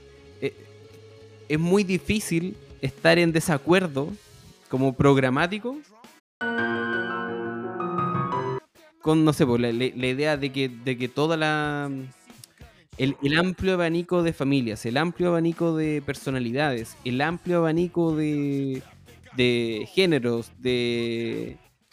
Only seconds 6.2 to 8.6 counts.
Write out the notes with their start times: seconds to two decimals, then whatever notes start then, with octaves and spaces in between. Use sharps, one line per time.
6.41 A#3 F#6
6.58 A#2 G6
6.75 A#2 F#6
6.93 F#3 F#6
7.10 A#3 E6
7.28 A#2
7.45 A#2
7.63 F#3
7.80 F3 D#6
7.98 C#2 D#6
8.14 C#2 C#6
8.32 C3 B5